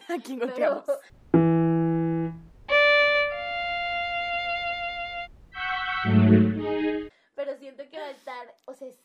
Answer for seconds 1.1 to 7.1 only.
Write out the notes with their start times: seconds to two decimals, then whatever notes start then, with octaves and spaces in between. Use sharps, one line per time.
1.34 E3
2.70 D5
3.35 F5
5.51 F#5 C#6 E6 G6 B6
6.03 G#2 F#3 A3
6.54 D#4 G#4